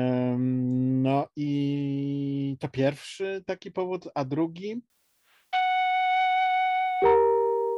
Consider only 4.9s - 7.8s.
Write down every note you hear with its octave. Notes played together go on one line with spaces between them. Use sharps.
F#5
G4 A#4 A#5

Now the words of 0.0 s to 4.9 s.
No i to pierwszy taki powód, a drugi